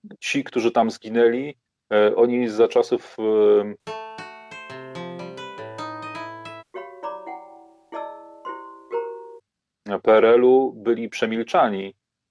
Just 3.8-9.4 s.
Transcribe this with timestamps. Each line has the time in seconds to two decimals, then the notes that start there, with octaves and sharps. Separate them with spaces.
3.87 A3
4.18 F#4
4.51 C5
4.70 C3
4.95 F3
5.19 G3
5.37 B4
5.58 A2
5.78 D#4
6.02 D#5
6.15 E4
6.45 E5
6.74 F#4 G4 C#5 F5 B5
7.03 E4 C#5 D5 A#5 B5 D6
7.26 E4 F#5 G5
7.92 E4 G#4 D5 D#5 A5 E6
8.45 E4 G4 C5 C6
8.91 F#4 G4 A#4 C5 A#5